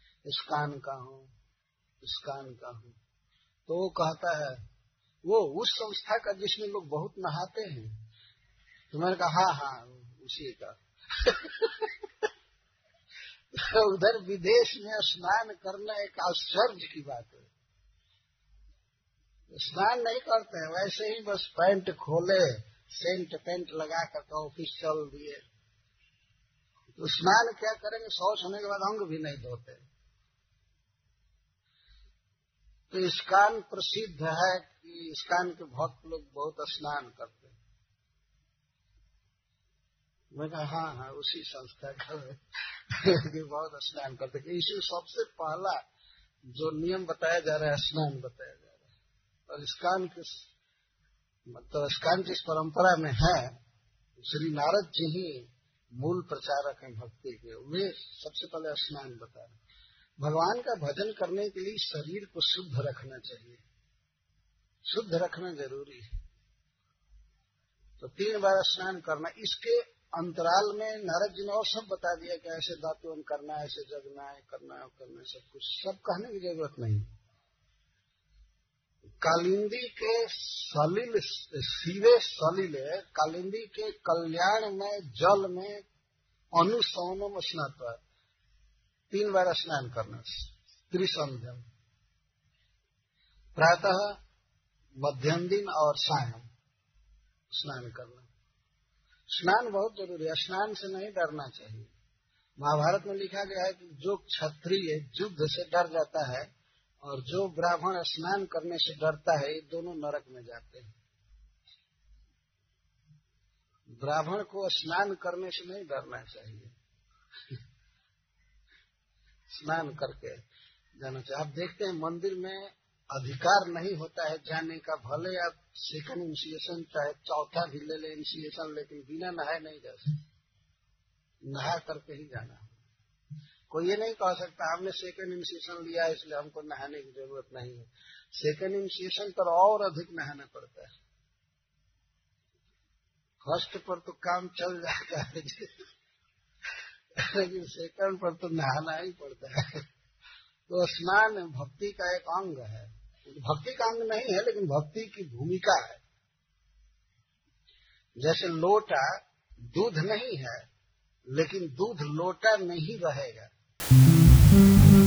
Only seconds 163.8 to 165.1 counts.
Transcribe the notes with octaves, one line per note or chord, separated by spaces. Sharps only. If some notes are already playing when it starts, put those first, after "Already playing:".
C3
E3
B1
G1
G3
G1
G3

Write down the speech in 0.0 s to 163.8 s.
स्कान का हूँ स्कान का हूँ। तो वो कहता है, वो उस संस्था का जिसमें लोग बहुत नहाते हैं। तो मैंने कहा हाँ हाँ उसी का। उधर विदेश में स्नान करना एक आश्चर्य की बात है। स्नान नहीं करते हैं वैसे ही बस पैंट खोले, सेंट पेंट लगा कर ऑफ़िस चल दिए। तो स्नान क्या करेंगे? शौच होने के बाद अंग भी नहीं धोते। तो स्कान प्रसिद्ध है कि स्कान के भक्त लोग बहुत स्नान करते हैं। मैं कहा हाँ हाँ उसी संस्था का बहुत स्नान करते हैं। इसी सबसे पहला जो नियम बताया जा रहा है, स्नान बताया जा रहा है। और स्कान के मतलब स्कान जिस परंपरा में है, श्री नारद जी ही मूल प्रचारक हैं भक्ति के। वे सबसे पहले स्नान बता रहे भगवान का भजन करने के लिए शरीर को शुद्ध रखना चाहिए। शुद्ध रखना ज़रूरी है। तो तीन बार स्नान करना, इसके अंतराल में नारद जी ने और सब बता दिया कि ऐसे दातुन करना है, ऐसे जगना है, करना है करना है, सब कुछ। सब कहने की ज़रूरत नहीं। कालिंदी के सलिल सीवे सलिल, कालिंदी के कल्याण में, जल में अनुसवनम स्नात तीन बार स्नान करना त्रिसंध्यम प्रातः मध्यम दिन और सायं स्नान करना। स्नान बहुत ज़रूरी है, स्नान से नहीं डरना चाहिए। महाभारत में लिखा गया है कि जो क्षत्रिय युद्ध से डर जाता है और जो ब्राह्मण स्नान करने से डरता है, ये दोनों नरक में जाते हैं। ब्राह्मण को स्नान करने से नहीं डरना चाहिए। स्नान करके जाना चाहिए। आप देखते हैं मंदिर में अधिकार नहीं होता है जाने का, भले आप सेकंड इनिशिएशन चाहे चौथा भी ले ले इनिशिएशन लेकिन बिना नहाए नहीं जा सकते। नहा करके ही जाना। कोई ये नहीं कह सकता, हमने सेकंड इनिशिएशन लिया है इसलिए हमको नहाने की ज़रूरत नहीं है। सेकंड इनिशिएशन पर और अधिक नहाना पड़ता है। फ़र्स्ट पर तो काम चल जाता है। लेकिन सेकंड पर तो नहाना ही पड़ता है। तो स्नान भक्ति का एक अंग है। भक्ति का अंग नहीं है, लेकिन भक्ति की भूमिका है। जैसे लोटा दूध नहीं है, लेकिन दूध लोटा नहीं रहेगा,